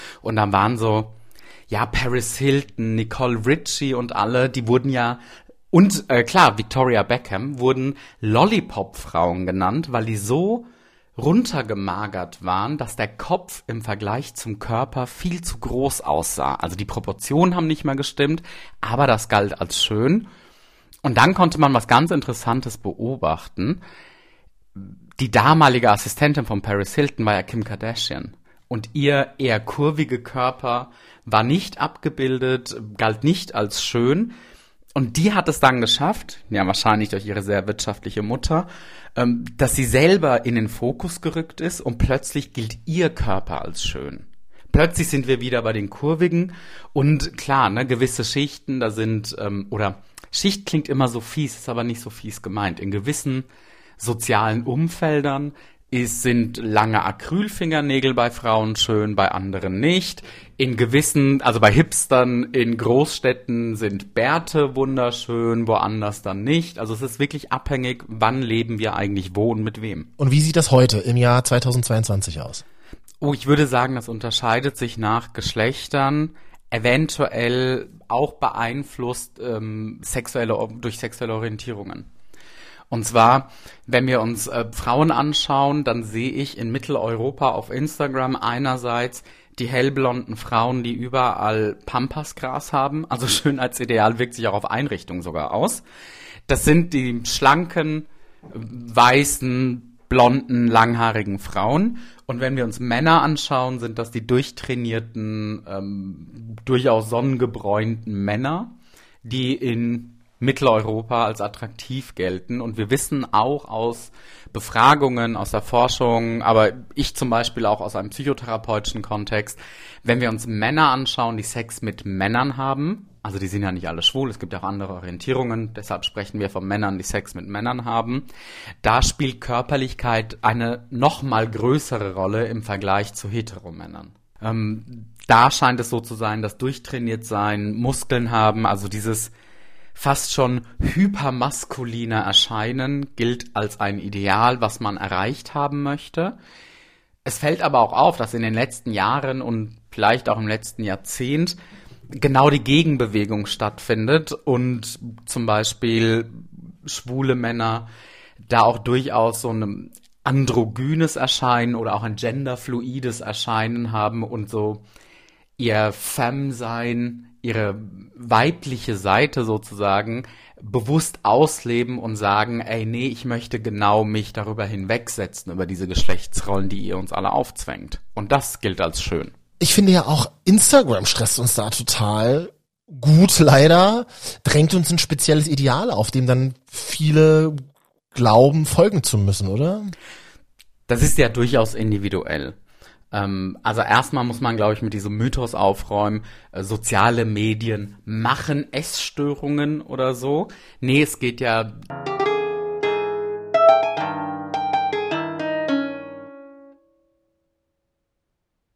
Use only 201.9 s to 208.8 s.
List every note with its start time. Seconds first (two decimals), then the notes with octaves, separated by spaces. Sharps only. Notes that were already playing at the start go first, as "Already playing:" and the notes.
Already playing: E2 C#3
202.06 G4
202.20 G4
202.26 G#4
202.83 G#2 E3 G#4
203.54 E5
203.69 G5
203.83 G#5
203.97 G2 D#3 G5
204.54 G5
204.73 G5
204.93 G#4
205.11 G2 D#3 E4
205.39 D#4
205.68 C#4